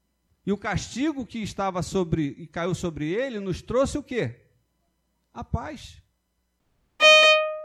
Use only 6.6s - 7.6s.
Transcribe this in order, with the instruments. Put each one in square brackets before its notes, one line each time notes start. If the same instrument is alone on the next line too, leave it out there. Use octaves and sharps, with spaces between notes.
[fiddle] D#5